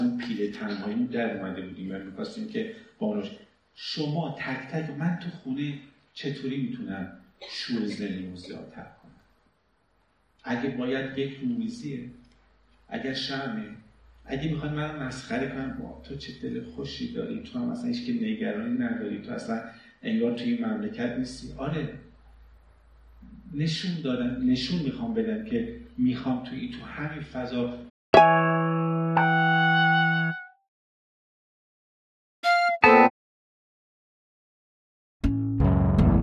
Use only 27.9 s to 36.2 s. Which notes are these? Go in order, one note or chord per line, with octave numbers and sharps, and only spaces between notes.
E3 C#5 E5 G#5
F#5 G5
F5 F6
A#2 B3 C4 A4 A5
A1 C#4
C#2 F#2
A1 E2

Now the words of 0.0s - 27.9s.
اون پیله تنهایی در اومده بودیم و می‌خواستیم که با شما تک تک من تو خونه چطوری می‌تونم شور زندگی زیادتر کنم؟ اگه باید یک رومیزیه اگر شرمه اگه می‌خواد من مسخره کنم تو چه دل خوشی داری؟ تو هم اصلا هیچ که نگرانی نداری تو اصلا انگار توی مملکت نیستی. آره نشون دادن نشون می‌خوام بدن که می‌خوام توی تو همین فضا